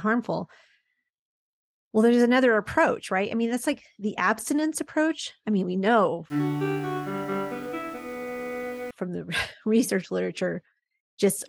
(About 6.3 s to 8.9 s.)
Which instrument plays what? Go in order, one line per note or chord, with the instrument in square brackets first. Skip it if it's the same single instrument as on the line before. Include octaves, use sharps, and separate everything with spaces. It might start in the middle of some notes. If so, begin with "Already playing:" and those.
Already playing: [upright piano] D3
[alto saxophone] F#4
G4
F#4
G3
G3
B3
E4
B3